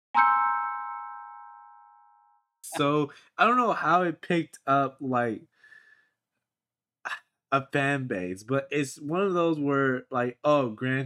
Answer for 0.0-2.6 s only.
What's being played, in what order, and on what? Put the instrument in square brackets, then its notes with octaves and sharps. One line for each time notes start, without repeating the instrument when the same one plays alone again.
[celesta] G#5 A#5 C6 E6 G6 C#7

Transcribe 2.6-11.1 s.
so. I don't know how it picked up like a fan base, but it's one of those where like, oh, Gran